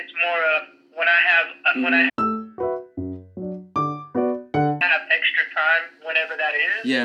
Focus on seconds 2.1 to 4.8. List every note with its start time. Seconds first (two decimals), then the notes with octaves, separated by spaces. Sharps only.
2.18 A3 E6
2.58 F#4 B4 E5
2.97 F#2
3.37 F#3 D4
3.76 D3 D6
4.15 B3 F#4 D5
4.54 D3 F#5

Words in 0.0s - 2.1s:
It's more of when I have uh, when I Mhm.